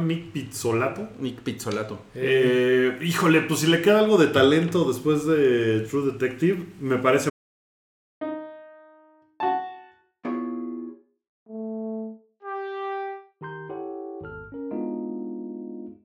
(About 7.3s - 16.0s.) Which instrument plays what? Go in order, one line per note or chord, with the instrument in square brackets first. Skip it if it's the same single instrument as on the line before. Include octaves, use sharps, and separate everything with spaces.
[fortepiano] D#4
F#4 A5
[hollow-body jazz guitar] B3 E4 F4 G#4 C#5
[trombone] A3
[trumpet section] G4
[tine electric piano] D#3 G4 A#5 C6 G6
E4 G4 A4 C#5 F#5
G#1 E2 A4 F6
C#4 A#4
G#3 B3 D4 D#4 F4 F#4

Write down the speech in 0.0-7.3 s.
Nick Pizzolato. Nick Pizzolato. Eh, híjole, pues si le queda algo de talento después de True Detective, me parece